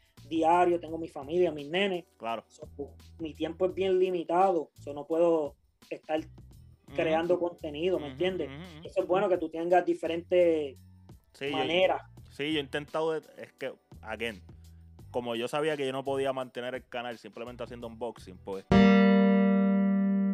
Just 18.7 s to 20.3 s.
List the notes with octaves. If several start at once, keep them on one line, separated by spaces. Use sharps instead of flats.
G3 A#3